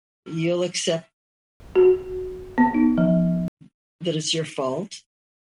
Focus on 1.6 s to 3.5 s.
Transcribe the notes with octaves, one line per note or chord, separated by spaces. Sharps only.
F#4
B3
D#4
F3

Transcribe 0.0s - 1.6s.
you'll accept